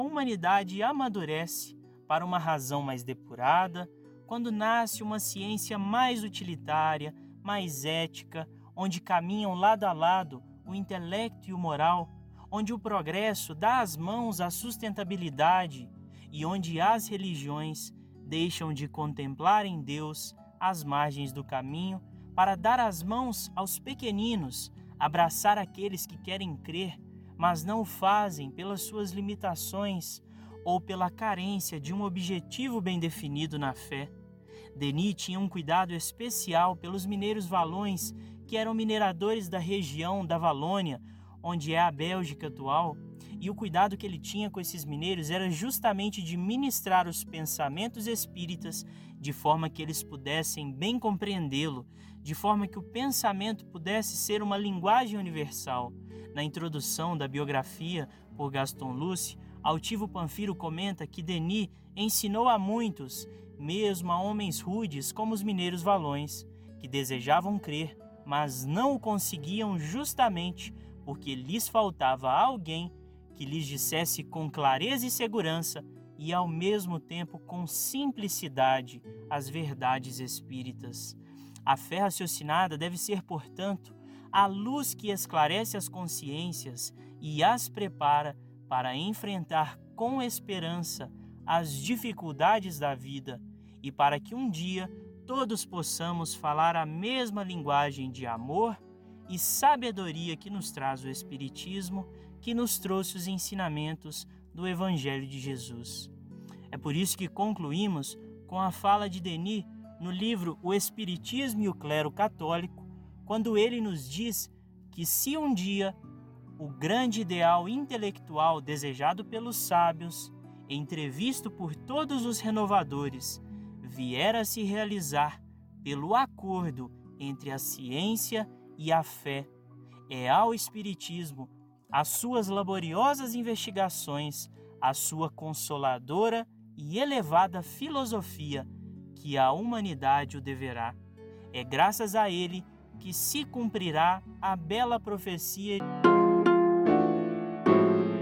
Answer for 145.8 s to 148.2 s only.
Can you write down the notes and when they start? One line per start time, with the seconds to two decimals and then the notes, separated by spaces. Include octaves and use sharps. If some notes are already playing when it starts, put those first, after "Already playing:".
Already playing: D3 F#3 B3
146.04 F3 G#3 C4 F4
146.46 F4
146.85 E3 A3 D4 F#4
147.66 A2 F3 G#3 C4 E4 F#4